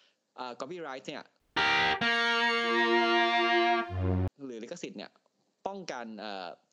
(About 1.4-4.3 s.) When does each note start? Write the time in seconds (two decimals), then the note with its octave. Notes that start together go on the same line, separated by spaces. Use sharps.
1.57 G4 A#4
2.02 A#3 C#7
2.62 F4
3.89 F#2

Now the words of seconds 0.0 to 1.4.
อ่า copyright เนี่ย